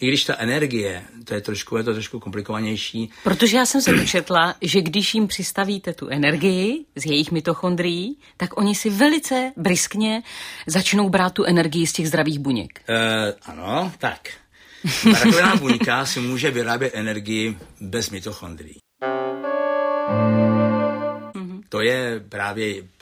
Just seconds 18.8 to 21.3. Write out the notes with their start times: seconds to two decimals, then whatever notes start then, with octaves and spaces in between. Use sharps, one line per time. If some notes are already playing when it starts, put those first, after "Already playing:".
19.02 C3 C#4
19.43 D4 C#5
20.08 A2 C5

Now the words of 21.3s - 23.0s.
Mm-hmm. To je právě,